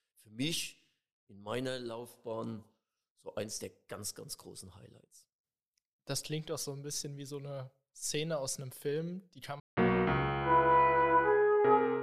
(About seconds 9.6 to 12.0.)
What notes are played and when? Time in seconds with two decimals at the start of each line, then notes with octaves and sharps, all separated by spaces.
9.77 B1 F#3 A#3
10.07 C#2
10.44 E4 B4
11.22 G#4
11.64 C3 A#4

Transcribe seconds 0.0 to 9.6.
für mich in meiner Laufbahn so eins der ganz, ganz großen Highlights. Das klingt auch so ein bisschen wie so eine Szene aus einem Film, die kann